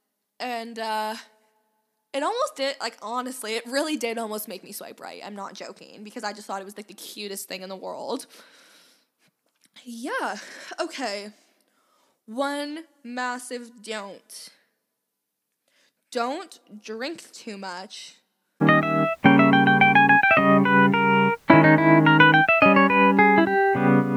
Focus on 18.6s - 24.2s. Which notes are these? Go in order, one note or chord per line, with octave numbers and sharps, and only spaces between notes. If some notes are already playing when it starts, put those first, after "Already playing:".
Already playing: D#3 G3 A#3 C#4
D#5
E5
C#3 G3 A#3 C#4 G5
E5
G5
G5
G5
G#5
G#5
G5
E5
C#3 G3 C#4 D#5
B4
A#4
D#3 G#3 C#4 E4
D#4
E4
A#4
B4
G5
E5
G3 C#4 D#5
C#5
B4
G#4
E4
G4
C#3 G3 B3